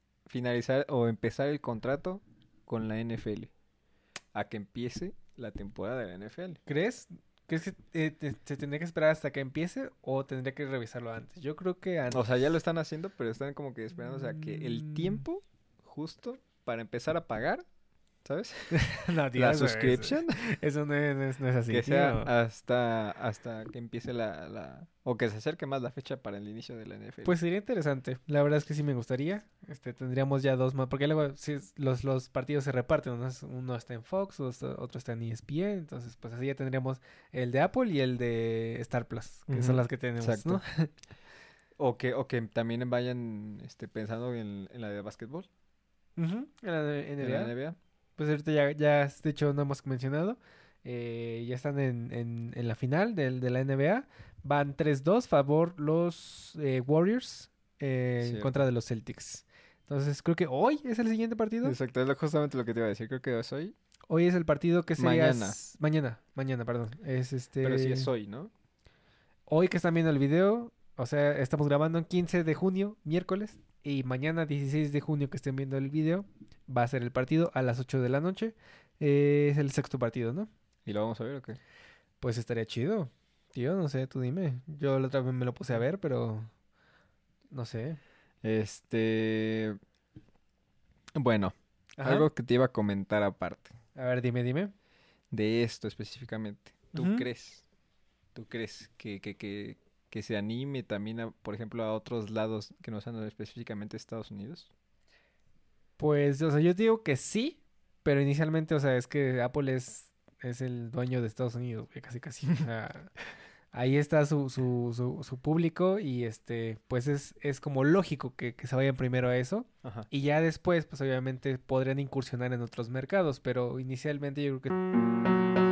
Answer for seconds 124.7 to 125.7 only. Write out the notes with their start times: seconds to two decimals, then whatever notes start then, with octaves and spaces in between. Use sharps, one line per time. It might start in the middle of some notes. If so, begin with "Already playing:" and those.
Already playing: F#3
124.93 A#2
125.25 F#3
125.56 F#3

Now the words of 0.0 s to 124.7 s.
finalizar o empezar el contrato con la NFL? A que empiece la temporada de la NFL. ¿Crees? ¿Crees que eh, te- se tendría que esperar hasta que empiece o tendría que revisarlo antes? Yo creo que antes. O sea, ya lo están haciendo, pero están como que esperando, o sea, que el Mm. tiempo justo para empezar a pagar ¿sabes? no, tío, la es- subscription. Eso, no, es, no es así, que sea tío. hasta, hasta que empiece la, la... O que se acerque más la fecha para el inicio de la NFL. Pues sería interesante. La verdad es que sí me gustaría. Este, tendríamos ya dos más. Porque luego sí, los, los partidos se reparten. Uno, es- uno está en Fox, otro está, en ESPN. Entonces, pues así ya tendríamos el de Apple y el de Star Plus. Que son las que tenemos, exacto. ¿no? O que, o que también vayan este, pensando en, en la de básquetbol. En la de En NBA. la NBA. Pues ahorita ya, ya, de hecho, no hemos mencionado. eh, ya están en, en, en la final del, de la NBA. Van 3-2 favor los eh, Warriors eh, en contra de los Celtics. Entonces creo que hoy es el siguiente partido. Exacto, es justamente lo que te iba a decir. Creo que es hoy. Hoy es el partido que sería... Mañana. Mañana, mañana, perdón. Es este... Pero sí es hoy, ¿no? Hoy que están viendo el video, o sea, estamos grabando en 15 de junio, miércoles, y mañana 16 de junio que estén viendo el video, va a ser el partido a las 8 de la noche. Eh, es el sexto partido, ¿no? ¿Y lo vamos a ver o qué? Pues estaría chido. Tío, no sé, tú dime. Yo la otra vez me lo puse a ver, pero... No sé. Este... Bueno, Ajá. algo que te iba a comentar aparte. A ver, dime, dime. De esto específicamente. ¿Tú crees? ¿Tú crees que, que, que, que se anime también, a, por ejemplo, a otros lados que no sean específicamente Estados Unidos? Pues, o sea, yo digo que sí, pero inicialmente, o sea, es que Apple es, es el dueño de Estados Unidos, casi casi. O sea, ahí está su, su, su, su público y este, pues es, es como lógico que, que se vayan primero a eso. Ajá. Y ya después, pues obviamente podrían incursionar en otros mercados, pero inicialmente yo creo que